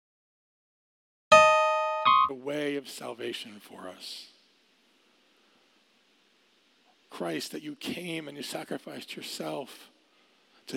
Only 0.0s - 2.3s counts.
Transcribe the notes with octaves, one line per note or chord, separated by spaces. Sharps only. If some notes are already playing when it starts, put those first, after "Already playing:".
D#5 A5
C6 C#6 D#6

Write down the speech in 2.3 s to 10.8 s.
a way of salvation for us. Christ, that you came and you sacrificed yourself to